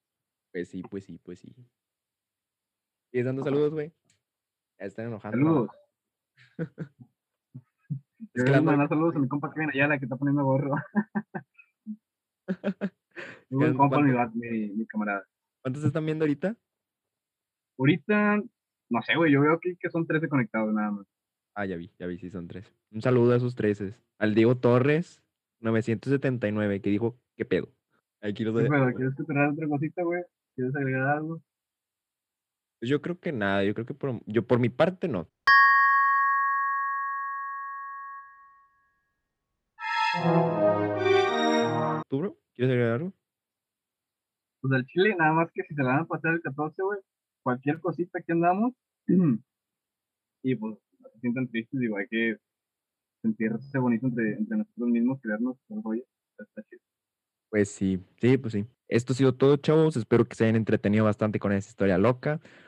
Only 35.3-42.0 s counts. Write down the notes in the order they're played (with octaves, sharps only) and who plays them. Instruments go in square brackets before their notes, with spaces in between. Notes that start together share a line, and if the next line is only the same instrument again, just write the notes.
[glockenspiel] C#6 G#6 A#6
[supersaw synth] A5 A#5 E6 G#6 C7 D#7
B2 E3 F3
G#2 D#4
F#4 G4 G5 D6
A#3 D#4 A#6
A#2 D#3